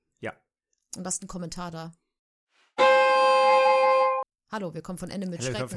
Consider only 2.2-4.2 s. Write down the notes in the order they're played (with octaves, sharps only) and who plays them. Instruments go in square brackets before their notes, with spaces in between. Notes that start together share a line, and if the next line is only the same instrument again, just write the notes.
[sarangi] C5 [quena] G#5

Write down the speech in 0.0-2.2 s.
Ja. Und lasst einen Kommentar da.